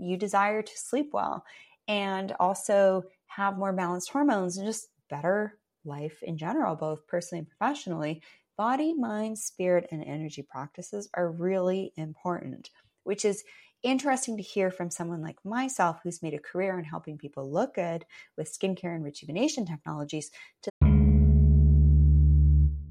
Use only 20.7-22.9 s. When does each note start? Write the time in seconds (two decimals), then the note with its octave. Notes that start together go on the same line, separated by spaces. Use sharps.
20.81 D2 G#3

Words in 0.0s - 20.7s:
you desire to sleep well, and also have more balanced hormones and just better life in general, both personally and professionally. Body, mind, spirit, and energy practices are really important, which is interesting to hear from someone like myself who's made a career in helping people look good with skincare and rejuvenation technologies to